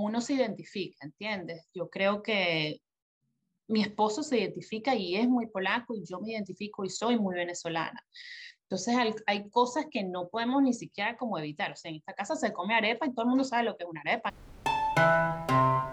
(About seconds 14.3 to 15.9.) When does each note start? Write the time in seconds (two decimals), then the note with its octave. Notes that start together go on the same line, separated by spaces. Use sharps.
14.66 A5
14.96 E3
15.49 C3